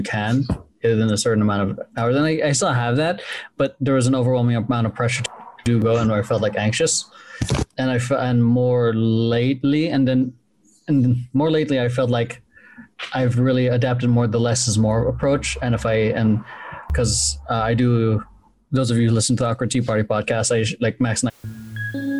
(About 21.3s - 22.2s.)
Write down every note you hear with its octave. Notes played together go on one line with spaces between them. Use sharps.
A2
G#6
C#4